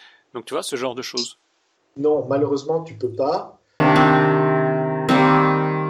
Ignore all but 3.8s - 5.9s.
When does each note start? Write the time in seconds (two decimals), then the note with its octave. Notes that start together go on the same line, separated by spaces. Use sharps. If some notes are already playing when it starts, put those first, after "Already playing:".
Already playing: C3 D#3 A#3 D4
3.96 C4
5.09 D#3 G3 A#3 C4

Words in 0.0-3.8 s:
Donc tu vois, ce genre de choses. Non, malheureusement, tu peux pas.